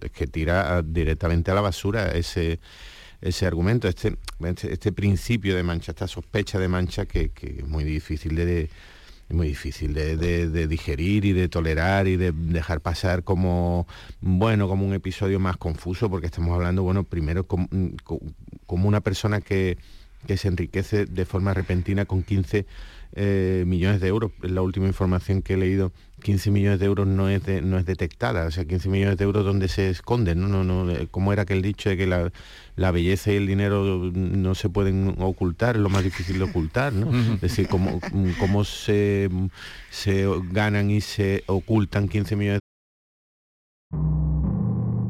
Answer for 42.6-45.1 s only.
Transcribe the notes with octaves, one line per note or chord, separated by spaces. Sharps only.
C2 D#3
A#2 E3 G3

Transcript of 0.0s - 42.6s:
es que tira directamente a la basura ese, ese argumento, este, este, este principio de mancha, esta sospecha de mancha que, que es muy difícil de, es muy difícil de, de- digerir y de tolerar y de dejar pasar como bueno como un episodio más confuso porque estamos hablando bueno primero como, como una persona que, que se enriquece de forma repentina con 15 eh, millones de euros. La última información que he leído. 15 millones de euros no es de- no es detectada. O sea 15 millones de euros donde se esconden no no no eh, como era aquel dicho de que la, la belleza y el dinero no se pueden ocultar es lo más difícil de ocultar ¿no? es decir cómo, cómo se, se ganan y se ocultan 15 millones